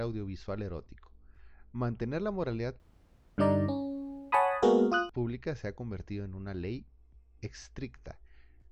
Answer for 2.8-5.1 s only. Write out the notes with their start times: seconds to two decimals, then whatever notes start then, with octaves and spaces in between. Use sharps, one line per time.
3.38 G2 D3 G3 D#4 D5 A#5
3.68 C#4
4.32 C#5 F#5 G#5 A5 B5 D#6
4.62 G#3 A#3 B3 F#4 G#4 A#4
4.92 F4 D#6 F#6